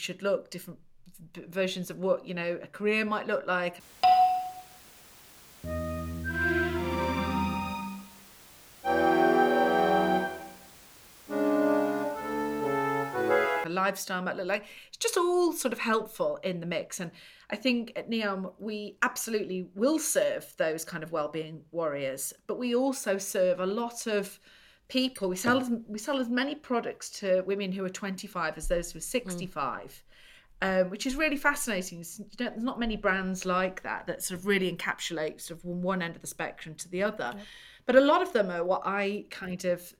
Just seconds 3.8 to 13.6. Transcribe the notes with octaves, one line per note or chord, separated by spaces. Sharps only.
F#5
E2 D#5
E4 F4 G6
G3 C4 A#5 D6
G3 D#6
E2 E3 F#3 G5
C#3 G#3 D4
D2 A4
C#3 A4
A2 F#4 B4
G#4 B4 C#5 E5 F5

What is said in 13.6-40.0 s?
a lifestyle might look like. It's just all sort of helpful in the mix. And i think uh, at neom we absolutely will serve those kind of well-being warriors but we also serve a lot of people. We sell as, we sell as many products to women who are 25 as those who are 65. Mm. Um, which is really fascinating. there's not many brands like that that sort of really encapsulate sort of one end of the spectrum to the other. But a lot of them are what I kind of